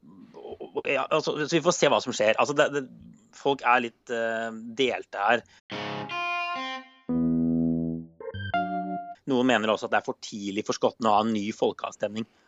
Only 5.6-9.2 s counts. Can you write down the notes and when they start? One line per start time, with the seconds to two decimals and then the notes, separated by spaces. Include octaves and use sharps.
5.72 G#2 C#3
6.11 F4
6.56 C4
7.09 E2 B3
8.20 A4 A#4 C5
8.34 G2 G6
8.54 F#3 D4 F5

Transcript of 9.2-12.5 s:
Noen mener også at det er for tidlig for skottene å ha en ny folkeavstemning